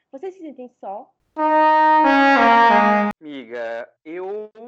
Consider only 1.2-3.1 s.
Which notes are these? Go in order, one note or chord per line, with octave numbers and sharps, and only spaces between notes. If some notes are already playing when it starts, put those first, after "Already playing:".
D#4
C#4
A#3
G#3